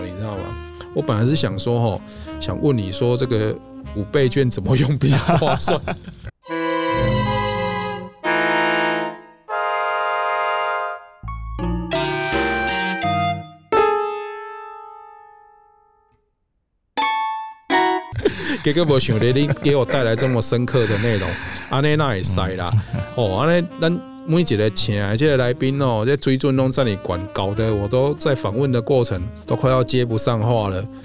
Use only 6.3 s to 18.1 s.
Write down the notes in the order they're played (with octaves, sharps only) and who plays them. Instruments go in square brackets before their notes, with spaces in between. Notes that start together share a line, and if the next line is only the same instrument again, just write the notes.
[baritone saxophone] E3 [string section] C5 B5
[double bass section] G#1 B2
[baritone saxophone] G#4
[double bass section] F#3
[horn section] E3 A3 D#4 F4 A#5
[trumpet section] G#4 A#4 C5 D#5 F5
[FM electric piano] A1 C#6
[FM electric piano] A#1 F3 [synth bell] D#4 E4
[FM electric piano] D3 E4 [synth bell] F#4 [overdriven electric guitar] E5 A#5 [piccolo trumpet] G5
[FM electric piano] C2 G4 C6 [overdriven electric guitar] A3 F4 [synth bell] E4 A#4 C#5
[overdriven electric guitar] F#3 A#5 [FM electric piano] G6 A#6
[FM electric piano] G2 D#3 [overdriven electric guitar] F5 [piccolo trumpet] D#6
[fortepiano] G#4 A4
[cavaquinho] A5 C#6
E4 F#4 A#5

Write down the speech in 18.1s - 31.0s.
结果没想到你给我带来这么深刻的内容，安尼那也塞啦。哦，安尼咱每一个请来这个来宾哦，这水准拢在你管，搞得我都在访问的过程都快要接不上话了。